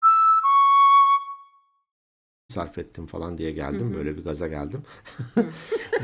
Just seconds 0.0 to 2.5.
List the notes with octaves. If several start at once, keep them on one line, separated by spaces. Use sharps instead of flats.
E6
C#6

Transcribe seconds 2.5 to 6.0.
sarf ettim falan diye geldim. Böyle bir gaza geldim.